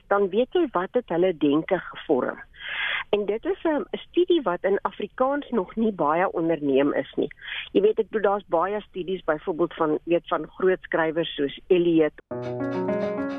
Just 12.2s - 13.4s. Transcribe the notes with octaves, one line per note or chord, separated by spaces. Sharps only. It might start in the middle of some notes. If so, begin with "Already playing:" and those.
B2
B2
C#4
F#3
G#3
G#3
C#4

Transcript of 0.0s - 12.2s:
Dan weet jy wat het hulle denke gevorm. En dit is 'n studie wat in Afrikaans nog nie baie onderneem is nie. Jy weet ek bedoel daar's baie studies byvoorbeeld van weet van groot skrywers soos Eliot